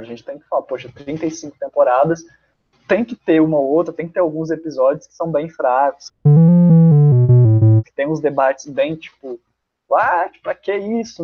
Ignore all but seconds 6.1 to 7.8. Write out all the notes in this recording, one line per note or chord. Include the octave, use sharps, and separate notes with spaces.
D3
E3
F3
E3
D3
B2
B2
A2
A2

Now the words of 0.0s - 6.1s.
A gente tem que falar, poxa, 35 temporadas, tem que ter uma ou outra, tem que ter alguns episódios que são bem fracos,